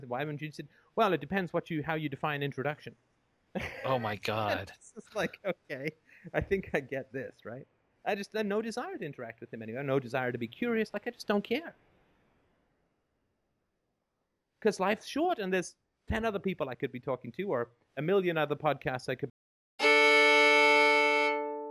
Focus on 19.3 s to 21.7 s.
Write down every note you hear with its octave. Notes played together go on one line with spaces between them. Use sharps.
D4 A4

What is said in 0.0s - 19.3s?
I said, Why haven't you said, Well, it depends what you how you define introduction. Oh my god. It's just like, okay, I think I get this, right? I just have no desire to interact with him anymore. No desire to be curious. Like I just don't care. Because life's short, and there's ten other people I could be talking to, or a million other podcasts I could